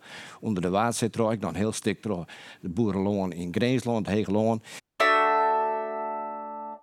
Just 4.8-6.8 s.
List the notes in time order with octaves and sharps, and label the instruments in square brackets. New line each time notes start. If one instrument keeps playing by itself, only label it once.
[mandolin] A3 D4 F#4 E5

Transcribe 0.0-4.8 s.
onder de Waadzee Ik dan heel stik de boerenloon in Greensland Hegeloon.